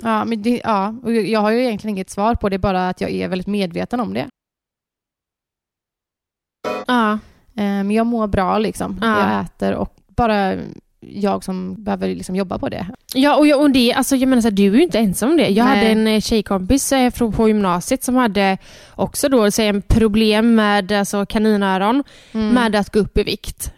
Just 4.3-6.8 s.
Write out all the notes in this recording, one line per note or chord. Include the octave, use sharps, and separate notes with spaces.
G#2 B3 D4 A4 B4 D#5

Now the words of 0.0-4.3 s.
Ja, men det, ja, och jag jag har ju egentligen inget svar på det, bara att jag är väldigt medveten om det.